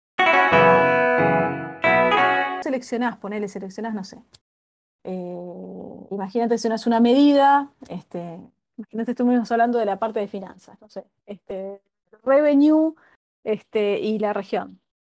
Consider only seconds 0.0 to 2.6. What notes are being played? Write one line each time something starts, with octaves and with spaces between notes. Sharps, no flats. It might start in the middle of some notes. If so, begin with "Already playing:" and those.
F#4
E4
C#4 F#4
F#2 C#3 E3 B3 E4
F#2 C#3 E3
B1 B2 B3 E4
G#4
C#4 F#4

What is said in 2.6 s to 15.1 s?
seleccionás, ponele, seleccionás, no sé. Eh, imagínate es una medida, este, imagínate, estuvimos hablando de la parte de finanzas, no sé, este, revenue este, y la región.